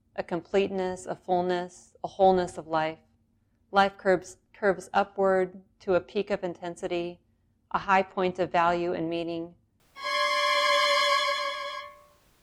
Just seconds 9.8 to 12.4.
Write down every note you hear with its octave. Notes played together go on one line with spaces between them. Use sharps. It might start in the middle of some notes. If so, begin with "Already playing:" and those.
D5 C6 C#6 G#6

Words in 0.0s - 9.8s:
a completeness, a fullness, a wholeness of life. Life curves, curves upward to a peak of intensity, a high point of value and meaning,